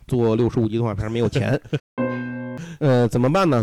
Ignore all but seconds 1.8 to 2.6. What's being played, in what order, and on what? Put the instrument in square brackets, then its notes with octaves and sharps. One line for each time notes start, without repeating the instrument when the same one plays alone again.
[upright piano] B2 C5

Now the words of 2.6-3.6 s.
呃，怎么办呢？